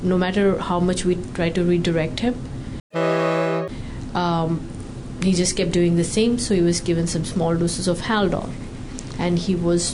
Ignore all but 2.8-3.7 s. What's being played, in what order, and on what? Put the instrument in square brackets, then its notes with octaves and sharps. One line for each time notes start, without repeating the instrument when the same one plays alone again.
[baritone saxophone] E3 [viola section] G4 C#5 D#5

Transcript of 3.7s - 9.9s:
um, he just kept doing the same. So, he was given some small doses of Haldol and he was